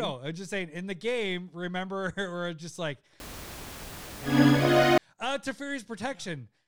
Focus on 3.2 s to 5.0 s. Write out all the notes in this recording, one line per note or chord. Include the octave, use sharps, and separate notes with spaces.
C#3 B3 D4 G#6
F4 D#5 F#5